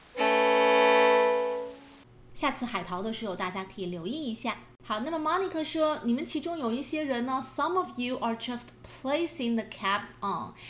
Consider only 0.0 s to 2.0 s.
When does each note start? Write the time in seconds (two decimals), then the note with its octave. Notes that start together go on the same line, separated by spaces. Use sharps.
0.17 A3 C#4 B4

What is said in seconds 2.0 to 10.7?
下次海淘的时候，大家可以留意一下。好，那么 Monica 说，你们其中有一些人呢，some of you are just placing the caps on.